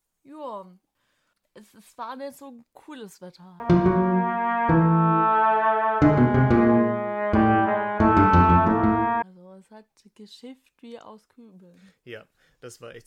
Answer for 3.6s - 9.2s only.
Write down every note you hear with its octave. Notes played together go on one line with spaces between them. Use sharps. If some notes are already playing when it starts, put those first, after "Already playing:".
Already playing: A#3
F3
F#3
E3 A3
D3 G#3
B2
C3
A#2
G#3
A2 G3
G#3
A2 A3
G2
F2
F2
A2 A#3
A2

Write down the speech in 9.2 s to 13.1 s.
Also es hat geschifft wie aus Kübeln. Ja, das war echt.